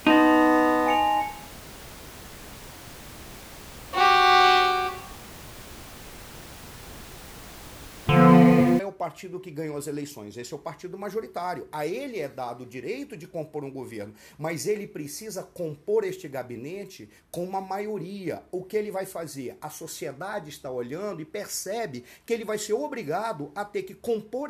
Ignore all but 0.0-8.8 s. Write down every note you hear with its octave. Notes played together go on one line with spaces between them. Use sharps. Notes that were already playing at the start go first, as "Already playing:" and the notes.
B3 D#4 A5 C6 A#6
G#5 C#7 F7
F#4 G4
D3 F3 B3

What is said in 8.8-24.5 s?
é o partido que ganhou as eleições. Esse é o partido majoritário. A ele é dado o direito de compor um governo, mas ele precisa compor este gabinete com uma maioria. O que ele vai fazer? A sociedade está olhando e percebe que ele vai ser obrigado a ter que compor